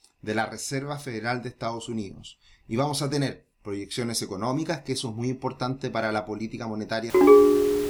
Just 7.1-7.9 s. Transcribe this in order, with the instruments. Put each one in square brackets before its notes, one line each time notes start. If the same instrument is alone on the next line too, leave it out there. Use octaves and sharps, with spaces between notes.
[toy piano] F#4
D4
G#4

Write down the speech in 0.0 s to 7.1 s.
de la Reserva Federal de Estados Unidos. Y vamos a tener proyecciones económicas, que eso es muy importante para la política monetaria